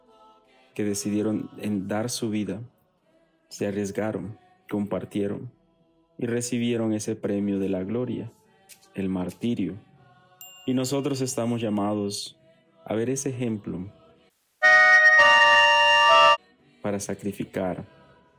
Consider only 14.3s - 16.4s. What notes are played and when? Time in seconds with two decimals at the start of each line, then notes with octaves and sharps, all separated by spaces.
14.63 D#5 F#5 A#6
15.18 D5 A#5
16.08 E5